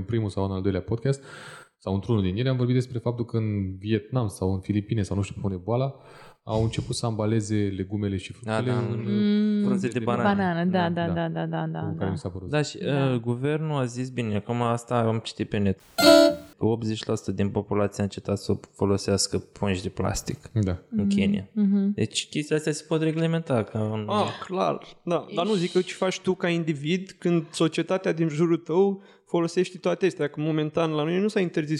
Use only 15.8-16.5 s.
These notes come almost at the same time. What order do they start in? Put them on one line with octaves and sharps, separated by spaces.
F5 D4 E4